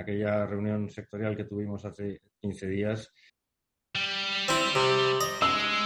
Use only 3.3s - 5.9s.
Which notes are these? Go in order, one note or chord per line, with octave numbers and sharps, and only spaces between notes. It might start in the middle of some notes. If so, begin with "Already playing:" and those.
G3
C4 E4
C3
D#5
G#3 E6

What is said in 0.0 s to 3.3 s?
aquella reunión sectorial que tuvimos hace 15 días,